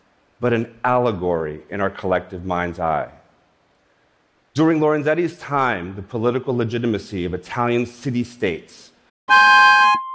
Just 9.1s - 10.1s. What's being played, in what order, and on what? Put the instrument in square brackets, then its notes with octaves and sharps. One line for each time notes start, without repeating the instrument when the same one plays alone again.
[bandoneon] G#5 [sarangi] C6 [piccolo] G6